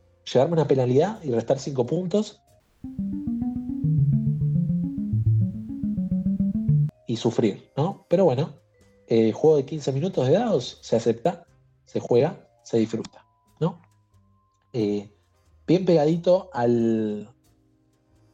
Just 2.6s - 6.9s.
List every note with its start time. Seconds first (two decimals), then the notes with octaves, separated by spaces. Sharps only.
2.84 C4
2.99 G3
3.13 D4
3.27 A#3
3.42 B3
3.56 B3
3.69 C#4
3.84 D#3
3.98 C#3
4.13 A3
4.26 D3
4.41 D3
4.55 F3
4.69 F3
4.84 C#4
4.98 G#3
5.12 A2
5.26 A2
5.41 F#3
5.54 A3
5.69 C#4
5.83 G#3
5.97 F#3
6.11 F#3
6.26 G3
6.40 G3
6.55 A3
6.68 D3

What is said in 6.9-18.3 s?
y sufrir, ¿no? Pero bueno, eh, juego de 15 minutos de dados se acepta, se juega, se disfruta, ¿no? Eh, bien pegadito al,